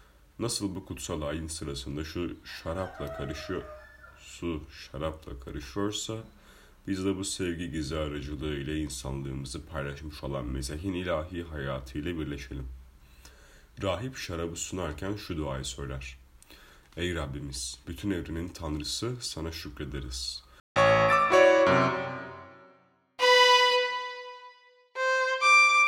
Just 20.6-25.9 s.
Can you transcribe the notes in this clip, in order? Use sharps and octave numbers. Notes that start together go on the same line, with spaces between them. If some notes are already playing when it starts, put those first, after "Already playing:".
A1 C#5 C#6
D6 E6 A6 D7
E4 F#4 C#5 D5
F#2 C3
B4 B5
C5
D6